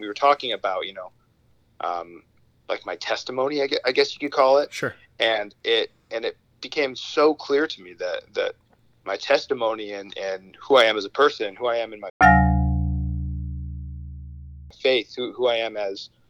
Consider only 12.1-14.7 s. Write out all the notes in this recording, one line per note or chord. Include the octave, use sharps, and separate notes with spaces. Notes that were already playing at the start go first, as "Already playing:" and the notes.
D2 C3 F#3 F5 G#5 A#6